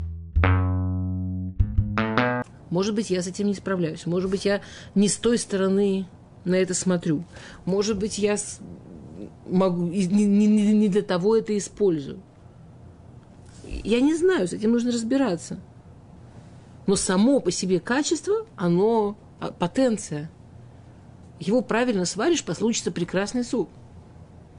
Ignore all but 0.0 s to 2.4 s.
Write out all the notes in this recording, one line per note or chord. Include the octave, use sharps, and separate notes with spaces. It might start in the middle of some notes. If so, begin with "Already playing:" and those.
Already playing: E2
E2
F#2
G#2
G#2
A2
B2